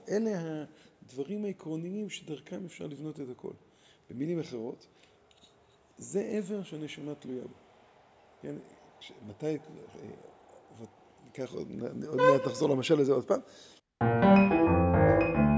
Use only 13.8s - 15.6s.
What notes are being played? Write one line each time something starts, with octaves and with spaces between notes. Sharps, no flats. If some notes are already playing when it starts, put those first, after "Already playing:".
A#2
G3
D#7
E3
F2
G#1
E3
D#7
D2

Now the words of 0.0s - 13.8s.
אלה הדברים העקרוניים שדרכם אפשר לבנות את הכל. במילים אחרות, זה עבר שהנשמה תלויה בו. כן? מתי, ניקח, אה, עוד מעט נחזור למשל הזה עוד פעם,